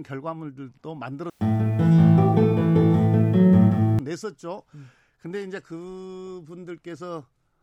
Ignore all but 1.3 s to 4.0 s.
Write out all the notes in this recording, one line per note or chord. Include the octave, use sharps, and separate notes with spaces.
A2
A3
E3
A2
A2 G4
A3 A4
E3
A2 A4
A2
A3
F#3
A2
A2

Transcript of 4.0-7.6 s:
냈었죠. 음. 근데 이제 그분들께서